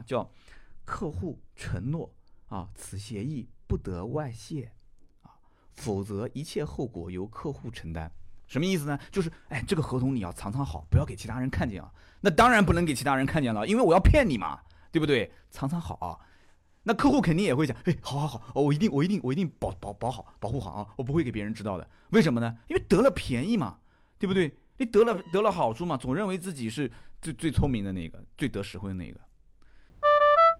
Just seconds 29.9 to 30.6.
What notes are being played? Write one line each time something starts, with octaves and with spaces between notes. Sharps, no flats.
D5
D5
E5